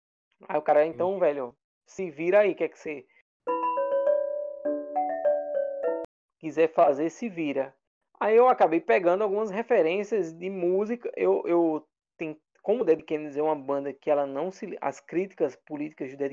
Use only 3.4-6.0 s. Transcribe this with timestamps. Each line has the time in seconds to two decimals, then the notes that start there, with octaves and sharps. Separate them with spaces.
3.47 E4 B4 B5
3.63 B5
3.77 C#5
3.92 C#5
4.07 D5
4.65 D4 F#4 A4 D5
4.96 F#5
5.09 E5
5.25 D5
5.55 C#5
5.83 E4 B4 E5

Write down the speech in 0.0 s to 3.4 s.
aí o cara, então, uhum. velho, se vira aí, quer que você